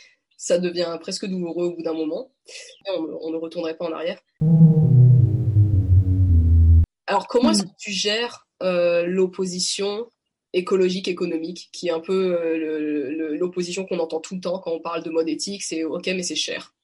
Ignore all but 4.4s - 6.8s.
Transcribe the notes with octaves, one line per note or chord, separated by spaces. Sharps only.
D#3
E3
E3
D#3
B2
G#2
G#2
F#2
F#2
E2